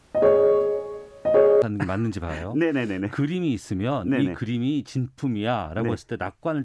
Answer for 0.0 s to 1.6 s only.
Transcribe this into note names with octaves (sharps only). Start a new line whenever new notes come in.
D#5
G#4 C#5
D#5
G#4 C#5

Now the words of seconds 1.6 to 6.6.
하는 게 맞는지 봐요. 네네네. 그림이 있으면 네네. 이 그림이 진품이야라고 네. 했을 때 낙관을